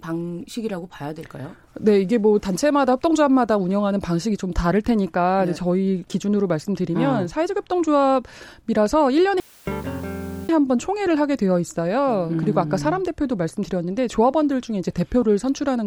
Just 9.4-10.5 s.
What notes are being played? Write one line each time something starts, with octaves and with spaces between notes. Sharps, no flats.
D2 G3 A4
F2 A2 C3 C#4
G3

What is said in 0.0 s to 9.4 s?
방식이라고 봐야 될까요? 네, 이게 뭐 단체마다 협동조합마다 운영하는 방식이 좀 다를 테니까 네. 저희 기준으로 말씀드리면 어. 사회적 협동조합이라서 1년에